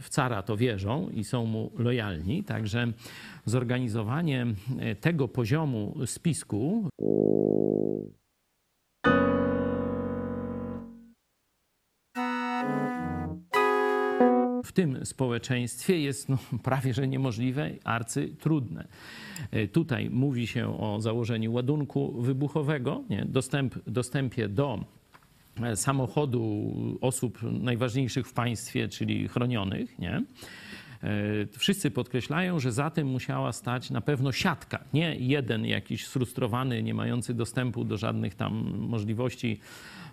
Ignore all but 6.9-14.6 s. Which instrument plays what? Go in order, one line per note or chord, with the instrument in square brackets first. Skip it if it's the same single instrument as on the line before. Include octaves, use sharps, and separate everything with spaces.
[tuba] G#1
[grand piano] F#1 B3 C#4 D#6 F#6 A6
[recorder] B3 [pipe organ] F#5 A#5 E6
[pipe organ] D3 G#3 C4
F2 D#3
[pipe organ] C4 F#4 [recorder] G#4 [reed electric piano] B5 D#6
[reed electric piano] B3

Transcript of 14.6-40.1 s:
w tym społeczeństwie jest no, prawie że niemożliwe, arcytrudne. E, Tutaj mówi się o założeniu ładunku wybuchowego, nie? Dostęp, dostępie do samochodu osób najważniejszych w państwie, czyli chronionych, nie? E, Wszyscy podkreślają, że za tym musiała stać na pewno siatka, nie jeden jakiś sfrustrowany, nie mający dostępu do żadnych tam możliwości